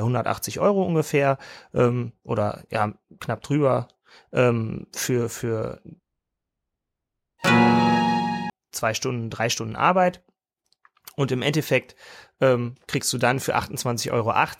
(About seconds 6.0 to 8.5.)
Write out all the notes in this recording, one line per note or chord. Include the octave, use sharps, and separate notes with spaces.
E2 A#2 F#3 A#4 B4 G#5 A#5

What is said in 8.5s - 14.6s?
zwei Stunden, drei Stunden Arbeit. Und im Endeffekt ähm, kriegst du dann für 28,80 Euro